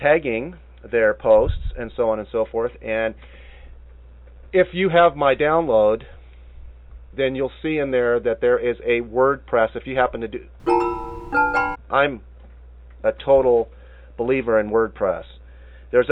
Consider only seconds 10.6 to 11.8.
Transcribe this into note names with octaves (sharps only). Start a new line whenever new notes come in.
E4 F4 A#4 G5 A5 A#5
B5 E6
D4 B4 A5
B4 D5 G5 G#5 B5 C6